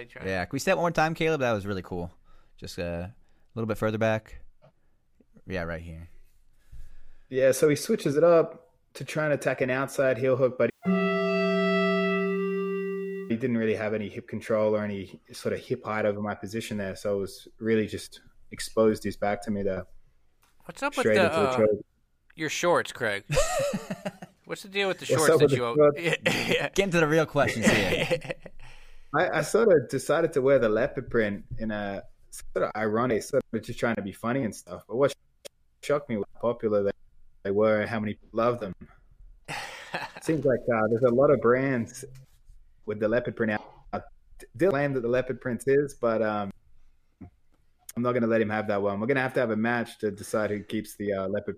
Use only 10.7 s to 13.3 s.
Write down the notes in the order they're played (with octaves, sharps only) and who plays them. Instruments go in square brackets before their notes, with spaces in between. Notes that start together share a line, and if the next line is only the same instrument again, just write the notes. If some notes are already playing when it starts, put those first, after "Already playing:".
[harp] F#3 [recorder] G4 [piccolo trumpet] E5